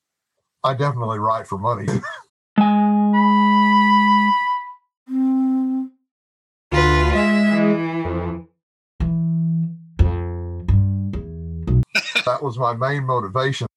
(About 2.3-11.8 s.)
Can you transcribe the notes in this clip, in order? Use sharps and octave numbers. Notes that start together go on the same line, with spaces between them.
G#3 G#5
B5
C4
D2 F4 B4
G#3 E5
E3
F2
E3
F2
G2
E2
B1